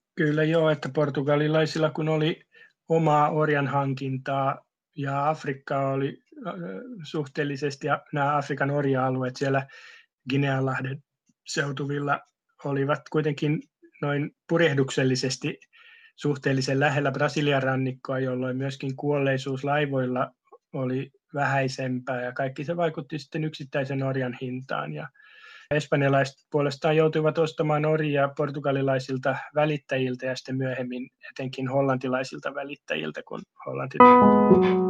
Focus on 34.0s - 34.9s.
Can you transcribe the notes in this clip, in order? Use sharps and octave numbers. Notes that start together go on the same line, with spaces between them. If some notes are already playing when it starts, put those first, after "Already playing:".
Already playing: B3 B5 D#6
G#3
F#3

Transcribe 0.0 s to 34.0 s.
Kyllä joo, että portugalilaisilla kun oli omaa orjan hankintaa ja Afrikka oli suhteellisesti ja nämä Afrikan orja-alueet siellä Gineanlahden seutuvilla olivat kuitenkin noin purjehduksellisesti suhteellisen lähellä Brasilian rannikkoa, jolloin myöskin kuolleisuus laivoilla oli vähäisempää ja kaikki se vaikutti sitten yksittäisen orjan hintaan. Ja Espanjalaiset puolestaan joutuivat ostamaan orjia portugalilaisilta välittäjiltä ja sitten myöhemmin etenkin hollantilaisilta välittäjiltä, kun Hollanti